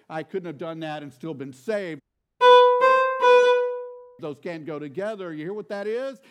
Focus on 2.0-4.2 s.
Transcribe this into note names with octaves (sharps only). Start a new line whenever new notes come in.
B4
C5
B4